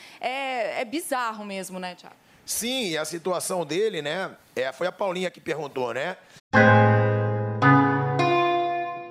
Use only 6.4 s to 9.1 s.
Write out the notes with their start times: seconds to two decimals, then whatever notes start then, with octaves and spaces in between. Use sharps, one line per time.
6.53 A2 G#3 C4 B4 C5 G#5
7.62 C#3 B3
8.19 F4